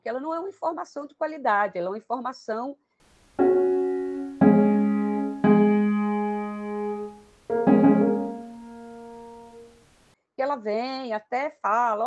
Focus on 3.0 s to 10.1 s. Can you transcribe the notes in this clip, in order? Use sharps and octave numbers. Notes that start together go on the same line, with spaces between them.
C#4 F#4
G#3 C#4
G#3
A#3
G#3 C#4
G#3 C#4
A#3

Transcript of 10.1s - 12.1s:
que ela vem, até fala,